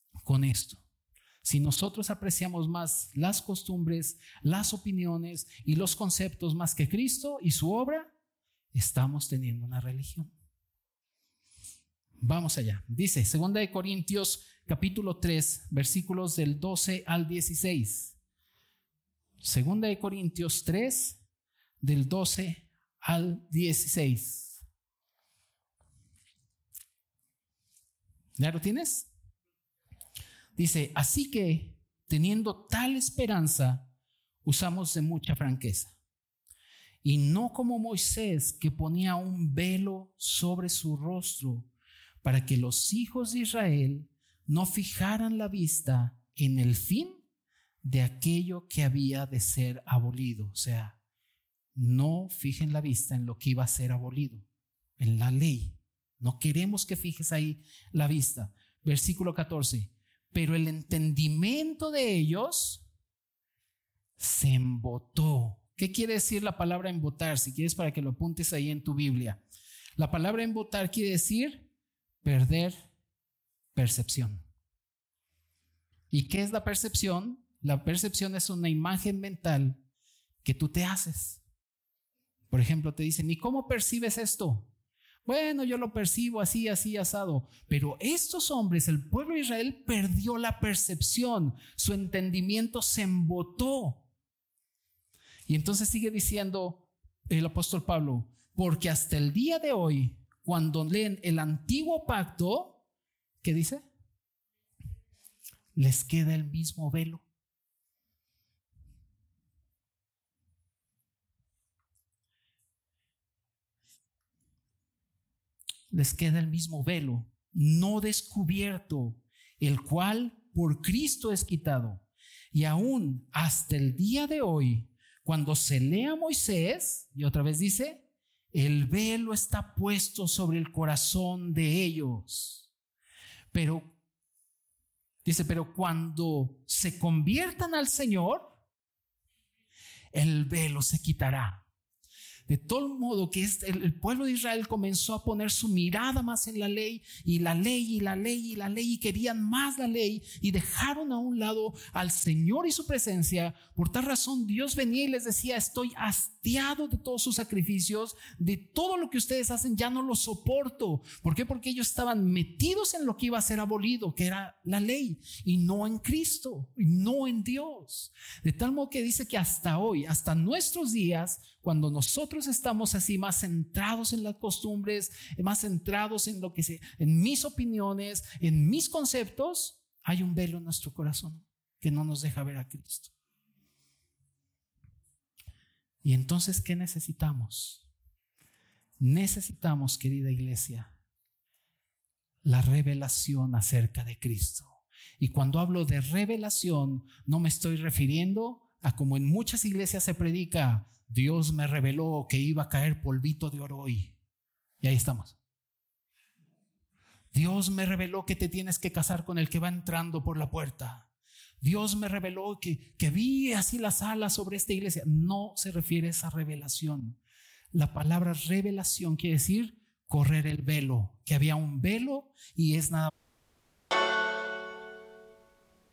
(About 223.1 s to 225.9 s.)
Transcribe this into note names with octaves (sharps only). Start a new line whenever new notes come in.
F#3 A3 F#4